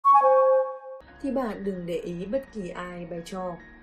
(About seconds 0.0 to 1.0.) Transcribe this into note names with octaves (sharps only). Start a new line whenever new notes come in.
C#6
G#5
C5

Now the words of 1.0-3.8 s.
thì bạn đừng để ý bất kỳ ai bày trò.